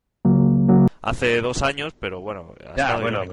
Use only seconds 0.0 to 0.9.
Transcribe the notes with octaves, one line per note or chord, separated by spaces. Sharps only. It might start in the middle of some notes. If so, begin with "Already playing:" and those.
C#2 C#3 F#3 A#3
C#3 F#3 A#3